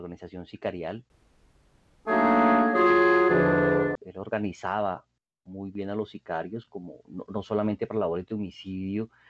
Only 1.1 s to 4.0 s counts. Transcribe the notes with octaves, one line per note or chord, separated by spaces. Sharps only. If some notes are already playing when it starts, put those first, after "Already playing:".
F#3 A3 A#3 D4 D#4 G#4
F#3 F4 G#4
E2 G#2 D3 F3 D4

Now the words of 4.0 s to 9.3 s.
Él organizaba muy bien a los sicarios, como no, solamente para labores de homicidio,